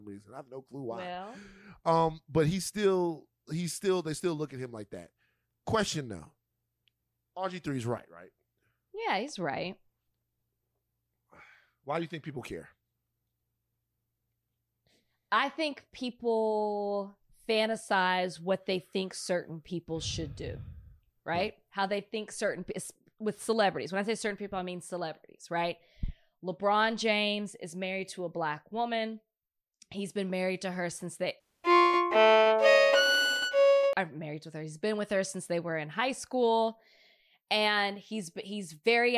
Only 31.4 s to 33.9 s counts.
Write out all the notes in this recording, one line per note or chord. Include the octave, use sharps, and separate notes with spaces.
F4 C#6
A3
C#5 D#5
F#6
C#5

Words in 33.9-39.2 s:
are married with her. He's been with her since they were in high school. And he's he's very